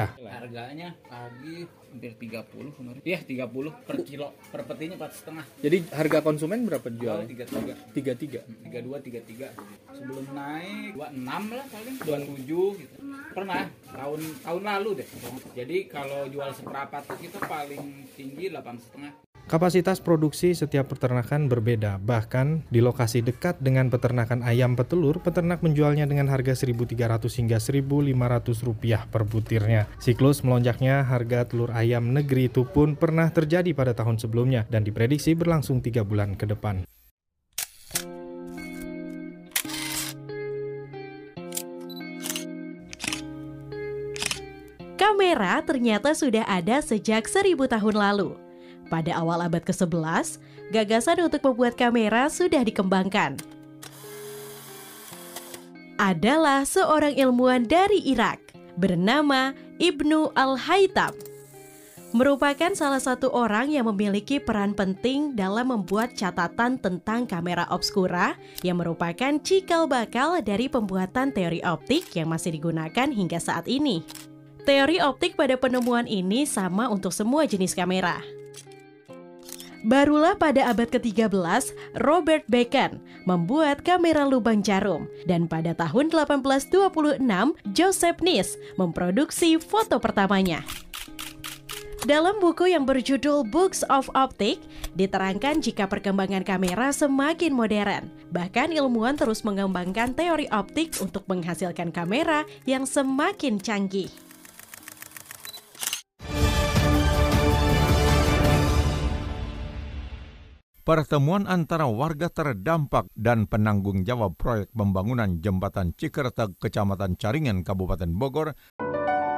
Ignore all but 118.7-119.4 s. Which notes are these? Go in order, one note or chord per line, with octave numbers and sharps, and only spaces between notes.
F#2 D3 A3 B4
D5
F#5
A5